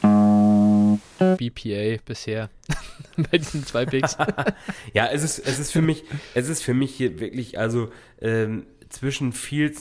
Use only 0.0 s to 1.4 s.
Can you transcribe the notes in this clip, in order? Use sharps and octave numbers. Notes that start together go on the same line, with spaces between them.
G#2
F#3